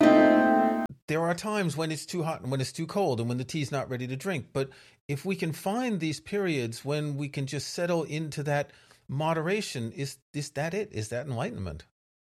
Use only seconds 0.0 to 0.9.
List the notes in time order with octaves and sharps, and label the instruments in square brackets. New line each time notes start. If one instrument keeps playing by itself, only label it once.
[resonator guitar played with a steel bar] A3 C4 [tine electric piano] A#3 F4 E5 [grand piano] D#4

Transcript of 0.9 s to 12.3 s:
there are times when it's too hot and when it's too cold and when the tea's not ready to drink. But if we can find these periods when we can just settle into that moderation, is is that it? Is that enlightenment?